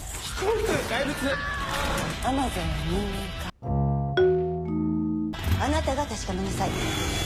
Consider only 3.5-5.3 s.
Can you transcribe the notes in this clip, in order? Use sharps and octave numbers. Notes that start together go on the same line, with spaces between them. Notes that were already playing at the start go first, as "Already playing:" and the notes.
C#2 F5
E2 F#4
A3 D#4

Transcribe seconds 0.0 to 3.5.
行機怪物。アマゾンは人間